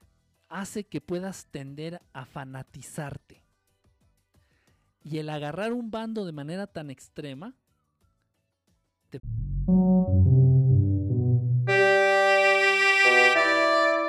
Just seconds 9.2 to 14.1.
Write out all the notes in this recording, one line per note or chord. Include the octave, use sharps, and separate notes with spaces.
D1
F#1
F#3
F#2
C3
G2
B2
G3 G4
B2
E4 D5